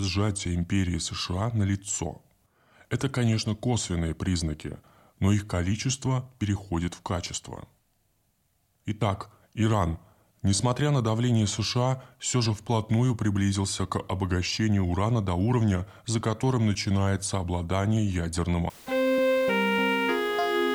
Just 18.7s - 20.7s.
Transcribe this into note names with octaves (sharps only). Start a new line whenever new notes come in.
C4 C5
C4
G3 A#4
C4
F4 G#4
F4